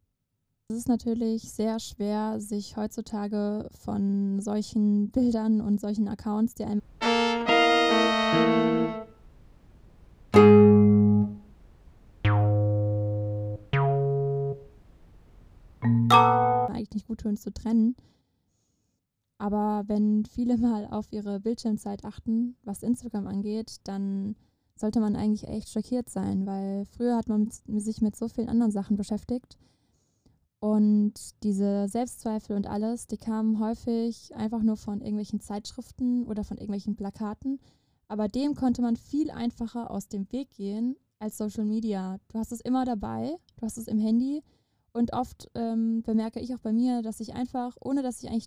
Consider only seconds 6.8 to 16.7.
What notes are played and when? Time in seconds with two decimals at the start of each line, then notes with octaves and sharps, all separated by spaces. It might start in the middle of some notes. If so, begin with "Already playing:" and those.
7.02 A#3 A4
7.48 B3 E4 A#4 D#5 F5
7.89 A3
8.32 E3 A#3
10.34 G#2 G#4
12.25 G#2
13.73 C#3
15.82 A#2 A#3
16.11 B3 A4 G#5 A#5 D6 E6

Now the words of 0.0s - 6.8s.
Es ist natürlich sehr schwer, sich heutzutage von solchen Bildern und solchen Accounts, die einem